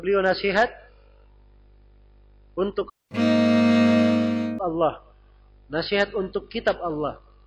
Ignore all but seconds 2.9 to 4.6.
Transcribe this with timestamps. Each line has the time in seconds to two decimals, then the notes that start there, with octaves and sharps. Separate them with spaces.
3.13 G#2 A#3 D#4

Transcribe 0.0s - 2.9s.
beliau nasihat untuk